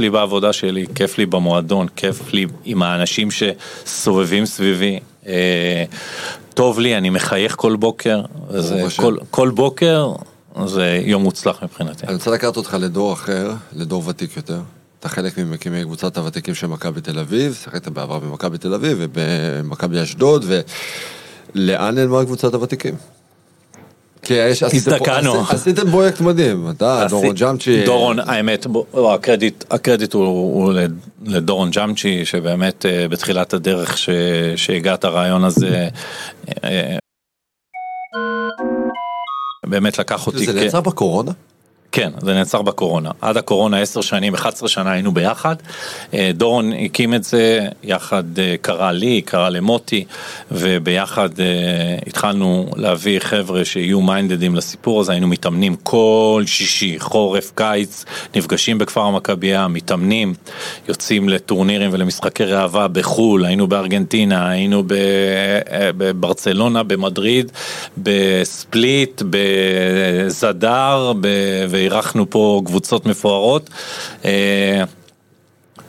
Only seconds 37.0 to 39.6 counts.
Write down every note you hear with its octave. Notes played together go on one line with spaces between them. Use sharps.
F#5
A3 A#4 C6 F#6
A#3 B3 D#4 F#4 C5
F5 B5
C#6 D#6